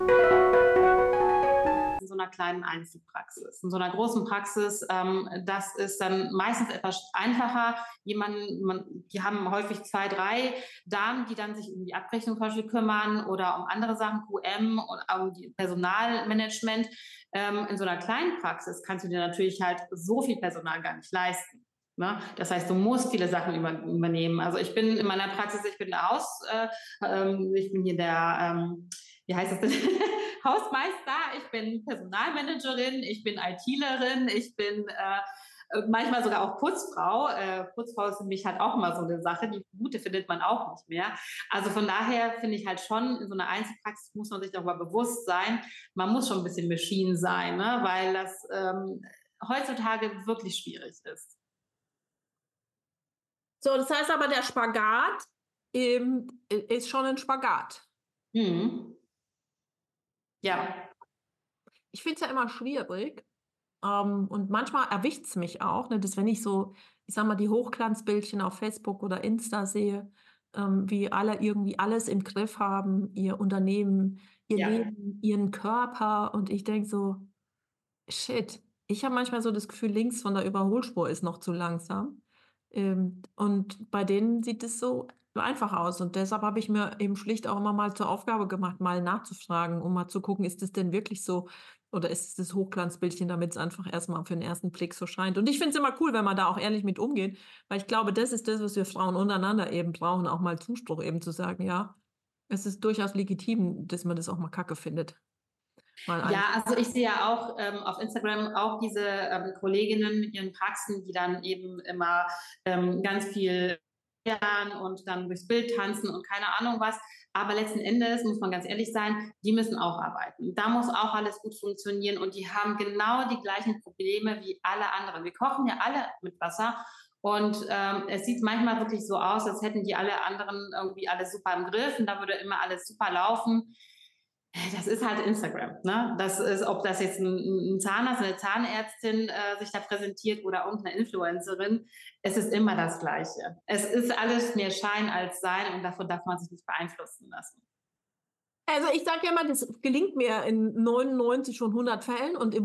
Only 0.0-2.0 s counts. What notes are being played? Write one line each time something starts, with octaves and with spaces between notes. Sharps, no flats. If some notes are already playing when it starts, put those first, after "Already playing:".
Already playing: F#4
B4
F5
E5
F#4
B4 F5
F#4
F#5
B4
G#5
F#4 A5
G#5
C#5 G#5
D#4 A5
G#5